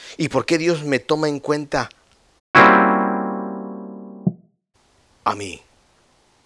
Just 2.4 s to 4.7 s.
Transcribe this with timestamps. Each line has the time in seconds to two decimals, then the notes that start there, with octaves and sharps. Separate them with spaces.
2.55 G3 A#3 C4 C#4 E4 F#4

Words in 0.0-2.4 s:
y por qué Dios me toma en cuenta